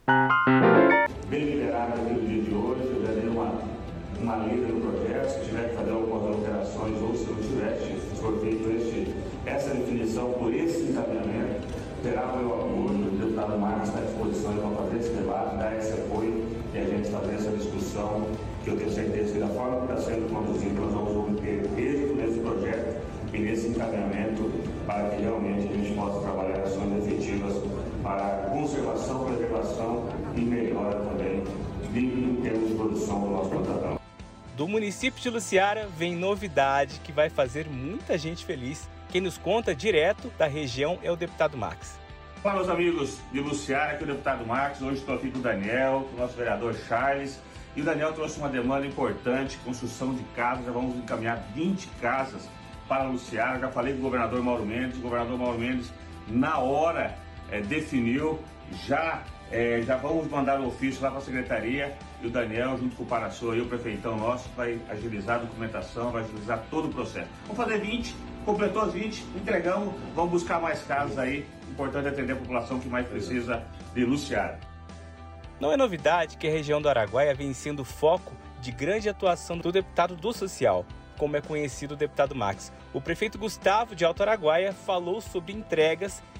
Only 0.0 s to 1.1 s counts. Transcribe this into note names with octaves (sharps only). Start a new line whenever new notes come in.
C3 G#5 A#5 F#6
C6 D#6 F6
C3 C4
B2 F3 A3 F4 G4 A#4
C#4 E4 F4 A4 C5
D5 A#5 A6 C#7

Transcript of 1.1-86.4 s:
deliberado aqui no dia de hoje, eu já dei uma uma lida do projeto, se tiver que fazer algumas alterações ou se não tiver, se for feito este, essa definição por esse encaminhamento, terá o meu apoio, o deputado Marcos está à disposição para fazer esse debate, dar apoio e a gente fazer essa discussão, que eu tenho certeza que da forma que está sendo conduzida, nós vamos obter êxito nesse projeto e nesse encaminhamento para que realmente a gente possa trabalhar ações efetivas para conservação, preservação e melhora também em termos de produção do nosso Pantanal. Do município de Luciara vem novidade que vai fazer muita gente feliz. Quem nos conta direto da região é o deputado Max. Olá, meus amigos de Luciara, aqui é o deputado Max. Hoje estou aqui com o Daniel, com o nosso vereador Charles. E o Daniel trouxe uma demanda importante, construção de casas. Já vamos encaminhar 20 casas para Luciara. Já falei com o governador Mauro Mendes. O governador Mauro Mendes, na hora, é, definiu, já é, já vamos mandar o ofício lá para a secretaria e o Daniel, junto com o Paraçô e o prefeitão nosso, vai agilizar a documentação, vai agilizar todo o processo. Vamos fazer 20, completou as 20, entregamos, vamos buscar mais casos aí. Importante atender a população que mais precisa de Luciara. Não é novidade que a região do Araguaia vem sendo foco de grande atuação do deputado do Social, como é conhecido o deputado Max. O prefeito Gustavo de Alto Araguaia falou sobre entregas